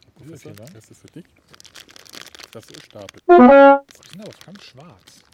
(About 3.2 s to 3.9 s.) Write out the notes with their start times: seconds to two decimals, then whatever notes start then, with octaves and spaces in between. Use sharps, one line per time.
3.29 F4
3.38 B3
3.47 C#4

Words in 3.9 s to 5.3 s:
Die sind aber verdammt schwarz.